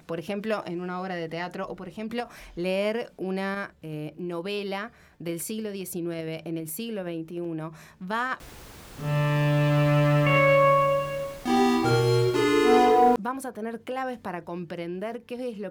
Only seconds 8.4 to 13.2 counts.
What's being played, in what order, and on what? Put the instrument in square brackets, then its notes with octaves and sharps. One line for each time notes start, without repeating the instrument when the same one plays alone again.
[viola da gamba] D3
[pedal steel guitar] C#5
[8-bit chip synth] B3 E4 G4 [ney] G5
[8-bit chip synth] B2 A#4 F6 [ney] F#4
[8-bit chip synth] D4 F4 G#4 [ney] A4
[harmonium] B3
[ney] A#4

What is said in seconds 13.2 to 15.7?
vamos a tener claves para comprender qué es lo